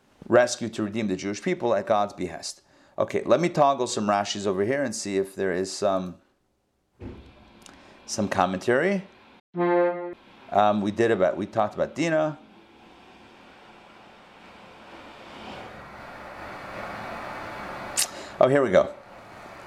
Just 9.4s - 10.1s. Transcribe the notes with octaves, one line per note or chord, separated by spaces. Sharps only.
F3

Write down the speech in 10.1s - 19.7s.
Um, we did about we talked about Dina. Oh, here we go.